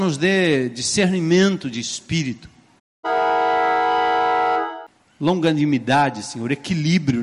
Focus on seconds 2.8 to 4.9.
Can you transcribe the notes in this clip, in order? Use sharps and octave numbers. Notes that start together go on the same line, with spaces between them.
E4 G#4 A#4 E5 F#5 B5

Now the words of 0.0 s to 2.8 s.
nos dê discernimento de espírito,